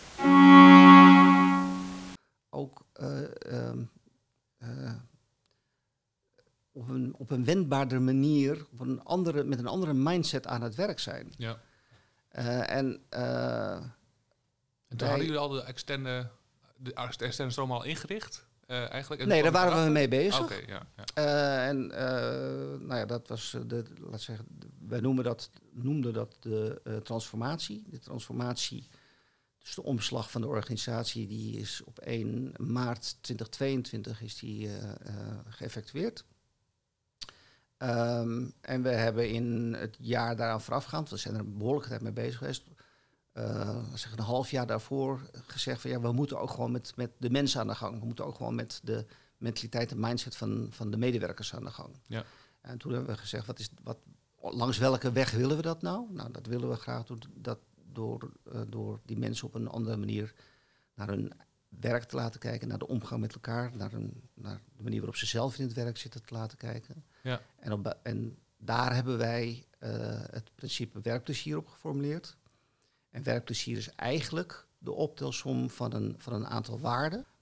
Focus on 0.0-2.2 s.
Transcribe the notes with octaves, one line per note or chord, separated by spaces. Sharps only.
F#3 C#4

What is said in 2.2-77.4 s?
ook uh, op een, op een wendbaarder manier, op een andere, met een andere mindset aan het werk zijn. Ja. Uh, en, uh, en toen hadden jullie al de externe, de externe stroom al ingericht? Uh, eigenlijk? nee, daar waren we mee bezig. Oké, okay, ja, ja. en nou ja, dat was de, laat zeggen, wij noemen dat, noemden dat de transformatie. De transformatie, dus de omslag van de organisatie, die is op 1 maart 2022 is die geëffectueerd. Um, en we hebben in het jaar daaraan voorafgaand, we zijn er een behoorlijke tijd mee bezig geweest, uh, zeg een half jaar daarvoor gezegd van ja, we moeten ook gewoon met, met de mensen aan de gang. We moeten ook gewoon met de mentaliteit en mindset van, van de medewerkers aan de gang. Ja. En toen hebben we gezegd, wat is, wat, langs welke weg willen we dat nou? Nou, dat willen we graag door, dat, door, uh, door die mensen op een andere manier naar hun werk te laten kijken, naar de omgang met elkaar, naar, een, naar de manier waarop ze zelf in het werk zitten te laten kijken. Ja. En, op, en daar hebben wij uh, het principe werkplezier op geformuleerd. En werkplezier is eigenlijk de optelsom van een, van een aantal waarden.